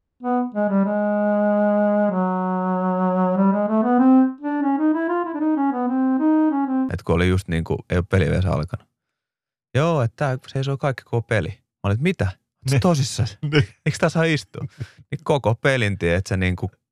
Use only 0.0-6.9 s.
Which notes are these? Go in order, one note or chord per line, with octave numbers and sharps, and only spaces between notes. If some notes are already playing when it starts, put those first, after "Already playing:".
B3
G#3
G3
G#3
F#3
G3
G#3
A3
B3
C4
D4
C#4
D#4
E4
F4
E4
D4
D#4
C#4
B3
C4
D#4
C#4
C4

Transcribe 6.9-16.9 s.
Että kun oli just niin kuin, ei ole peli vielä alkanut. Joo, että tämä seisoo kaikki koko peli. Mä olin, että mitä? Niin. tosissaan? Niin. Eikö tässä saa istua? Niin koko pelin, että se niin kuin